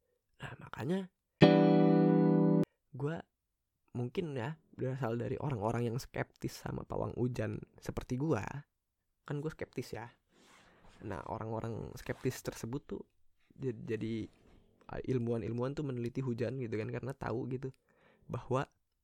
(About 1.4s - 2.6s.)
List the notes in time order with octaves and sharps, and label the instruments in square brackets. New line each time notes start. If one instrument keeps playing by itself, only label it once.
[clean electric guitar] E3 G3 B3 D4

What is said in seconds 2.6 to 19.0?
gue mungkin ya berasal dari orang-orang yang skeptis sama pawang hujan seperti gue kan gue skeptis ya nah orang-orang skeptis tersebut tuh jadi ilmuwan-ilmuwan tuh meneliti hujan gitu kan karena tahu gitu bahwa